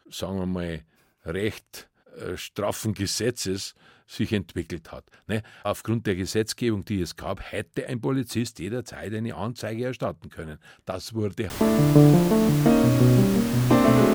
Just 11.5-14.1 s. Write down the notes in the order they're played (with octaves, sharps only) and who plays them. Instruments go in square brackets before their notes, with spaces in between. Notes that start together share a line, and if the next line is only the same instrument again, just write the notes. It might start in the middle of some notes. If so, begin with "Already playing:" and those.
[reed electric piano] A3 [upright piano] D4 E4
[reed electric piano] D3
D3
F3
A3
D3
[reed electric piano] A#3 [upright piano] C#4 D#4
[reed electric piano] B2
B2
G3
A#3
B2
[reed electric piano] A#3 [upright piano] C4 D4
[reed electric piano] B2 [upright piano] A3
[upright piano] F#3 G#3